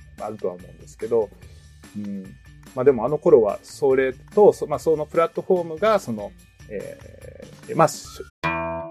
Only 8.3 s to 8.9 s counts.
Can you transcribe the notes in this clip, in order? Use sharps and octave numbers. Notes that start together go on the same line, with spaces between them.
E2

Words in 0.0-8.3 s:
あるとは思うんですけど、うん。まあでもあの頃はそれと、そまあそのプラットフォームが、その、えーまあ、し